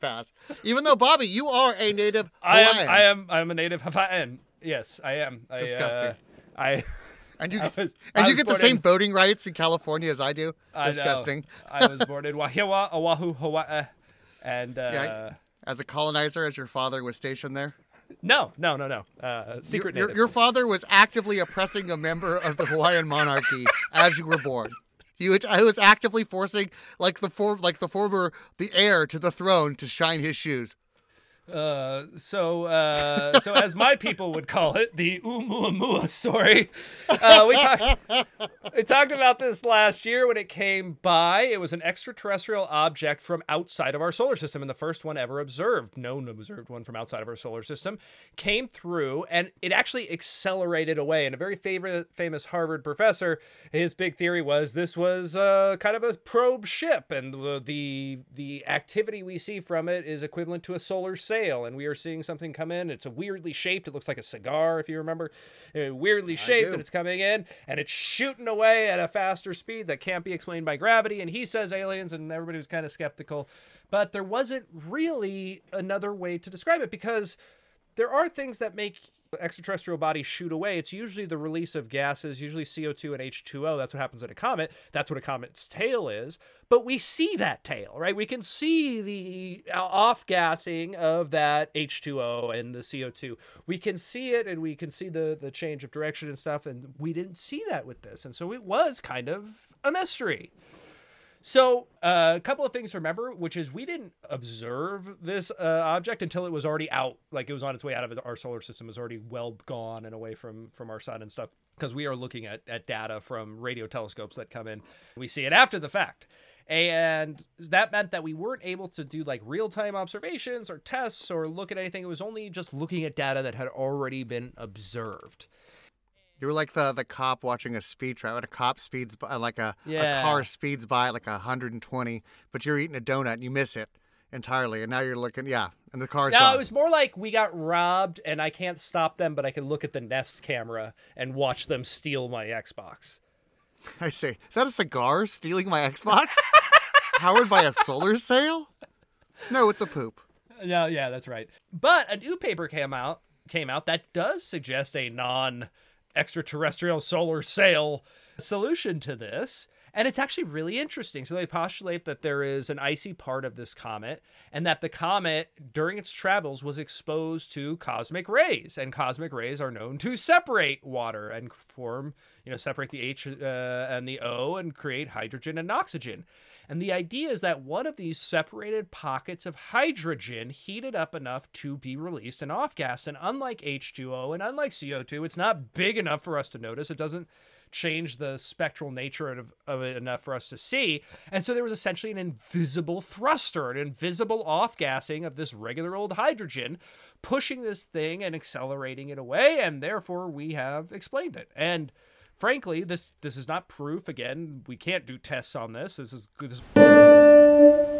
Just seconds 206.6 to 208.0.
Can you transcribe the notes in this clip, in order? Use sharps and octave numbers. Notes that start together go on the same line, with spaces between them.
D4